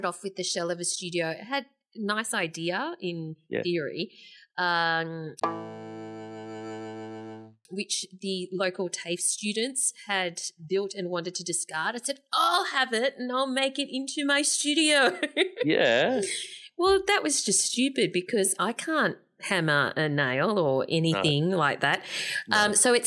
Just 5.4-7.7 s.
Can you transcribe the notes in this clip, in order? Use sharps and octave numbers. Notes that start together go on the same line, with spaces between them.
A2 E3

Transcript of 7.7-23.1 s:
which the local TAFE students had built and wanted to discard. I said, I'll have it and I'll make it into my studio. yeah. well, that was just stupid because I can't hammer a nail or anything no. like that. No. Um, so it